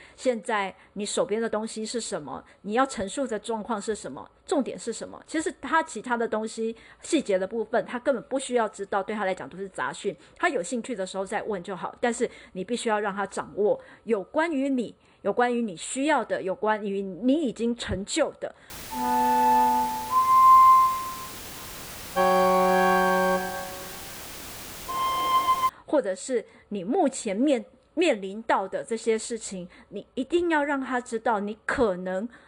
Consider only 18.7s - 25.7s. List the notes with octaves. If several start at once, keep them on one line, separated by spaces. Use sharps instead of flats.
B3 A5
C6
F#3 C#5 G5 G6
C6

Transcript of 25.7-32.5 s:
或者是你目前面面临到的这些事情，你一定要让他知道你可能